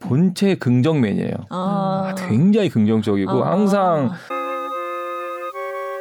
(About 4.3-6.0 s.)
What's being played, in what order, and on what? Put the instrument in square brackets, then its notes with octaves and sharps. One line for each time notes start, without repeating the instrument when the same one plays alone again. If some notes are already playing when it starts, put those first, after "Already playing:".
Already playing: [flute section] C#4 F4 C5 D#6
F4 C5
D#6
G4 C#5 C#6
C#6